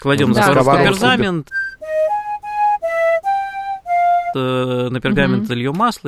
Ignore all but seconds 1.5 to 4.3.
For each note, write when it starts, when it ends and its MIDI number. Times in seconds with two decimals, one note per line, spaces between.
1.51 1.72 91
1.81 2.09 75
2.09 2.35 80
2.43 2.74 80
2.82 3.15 76
3.24 3.75 79
3.87 4.27 77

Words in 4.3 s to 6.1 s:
э, на пергамент Мгм. льем масло